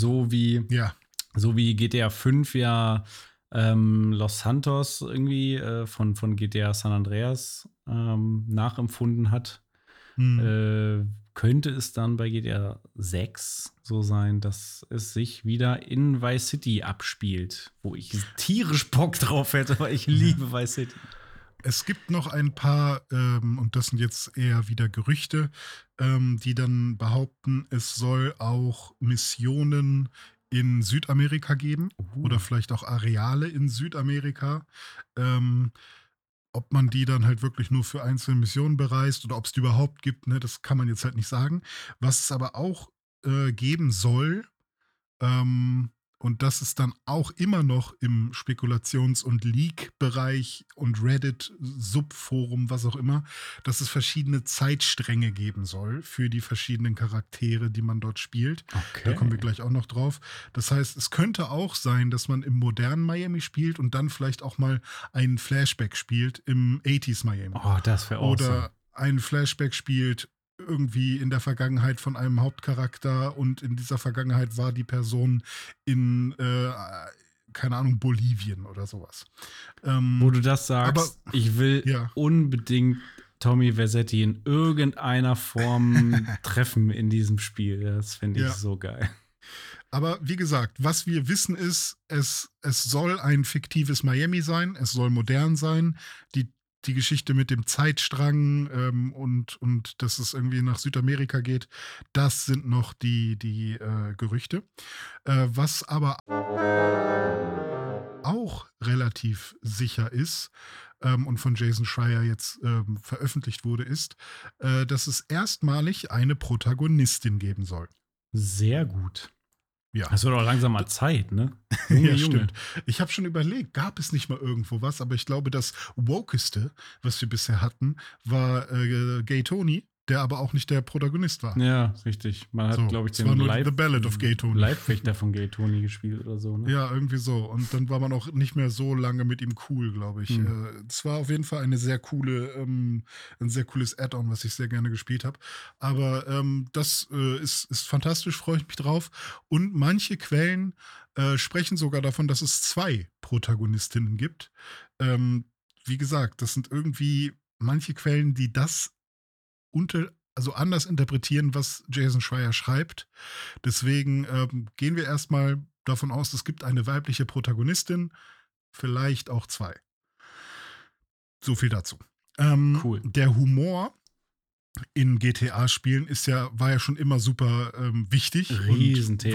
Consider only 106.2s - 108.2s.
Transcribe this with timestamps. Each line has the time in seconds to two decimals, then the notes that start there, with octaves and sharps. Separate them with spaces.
106.29 G#2 D4
106.45 G#2
106.56 E4
106.60 G#2 D#4
106.76 E3
106.92 G3
107.07 G#2
107.23 F2
107.39 F2
107.54 D#3
107.70 C3
107.86 G#2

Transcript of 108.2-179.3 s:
auch relativ sicher ist ähm, und von Jason Schreier jetzt ähm, veröffentlicht wurde, ist, äh, dass es erstmalig eine Protagonistin geben soll. Sehr gut. Ja. Es wird auch langsam mal Zeit, ne? Junge, Ja, Junge. stimmt. Ich habe schon überlegt, gab es nicht mal irgendwo was, aber ich glaube, das Wokeste, was wir bisher hatten, war äh, Gay Tony, der aber auch nicht der Protagonist war. Ja, richtig. Man hat, So, glaube ich, es den war nur Live The Ballad of Gay Tony. Live-Wächter von Gay Tony gespielt oder so, ne? Ja, irgendwie so. Und dann war man auch nicht mehr so lange mit ihm cool, glaube ich. Hm. Äh, Es war auf jeden Fall eine sehr coole, ähm, ein sehr cooles Add-on, was ich sehr gerne gespielt habe. Aber ähm, das äh, ist, ist fantastisch, freue ich mich drauf. Und manche Quellen äh, sprechen sogar davon, dass es zwei Protagonistinnen gibt. Ähm, wie gesagt, das sind irgendwie manche Quellen, die das unter, also anders interpretieren, was Jason Schreier schreibt. Deswegen ähm, gehen wir erstmal davon aus, es gibt eine weibliche Protagonistin, vielleicht auch zwei. So viel dazu. Ähm, Cool. Der Humor in GTA-Spielen ist ja, war ja schon immer super ähm, wichtig. Riesenthema.